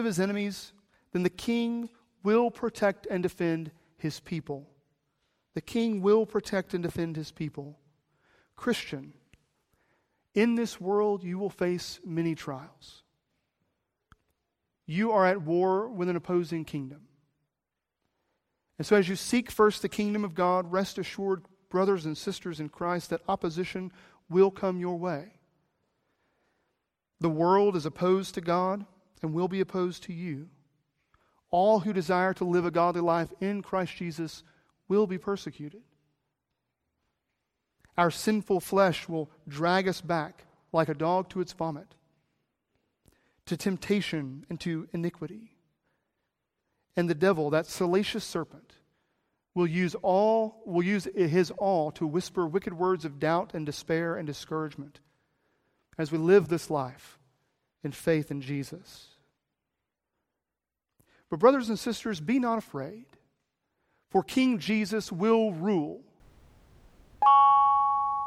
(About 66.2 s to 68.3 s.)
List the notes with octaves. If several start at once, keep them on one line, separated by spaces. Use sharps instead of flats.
G#5 C#6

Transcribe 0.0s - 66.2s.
his enemies, then the king will protect and defend his people. The king will protect and defend his people. Christian, in this world you will face many trials. You are at war with an opposing kingdom. And so, as you seek first the kingdom of God, rest assured, brothers and sisters in Christ, that opposition will come your way. The world is opposed to God and will be opposed to you. All who desire to live a godly life in Christ Jesus will be persecuted. Our sinful flesh will drag us back like a dog to its vomit, to temptation and to iniquity. And the devil, that salacious serpent, will use all will use his all to whisper wicked words of doubt and despair and discouragement as we live this life in faith in Jesus. But brothers and sisters, be not afraid. For King Jesus will rule